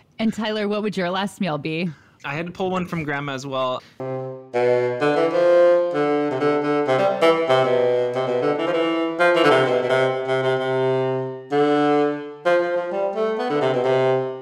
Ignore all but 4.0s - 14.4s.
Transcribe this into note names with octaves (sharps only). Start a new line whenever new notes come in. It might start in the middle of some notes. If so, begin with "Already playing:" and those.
Already playing: C3
B2
D3
E3
F3
D3
C3
D3
D3
C3
G3
E3
C3
B2
C3
B2
D3
E3
F3
E3
F3
E3
D3
C3
B2
B2
C3
C3
C3
C3
D3
F3
F3
F3
G3
A3
B3
D3
C3
B2
C3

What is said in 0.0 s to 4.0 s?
And Tyler, what would your last meal be? I had to pull one from grandma as well